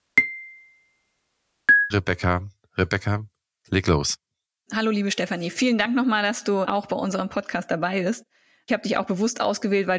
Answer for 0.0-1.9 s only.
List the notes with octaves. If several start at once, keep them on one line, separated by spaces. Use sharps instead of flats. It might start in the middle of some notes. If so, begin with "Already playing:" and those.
C7
G#6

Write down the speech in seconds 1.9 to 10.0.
Rebecca. Rebecca, leg los. Hallo, liebe Stefanie. Vielen Dank nochmal, dass du auch bei unserem Podcast dabei bist. Ich habe dich auch bewusst ausgewählt, weil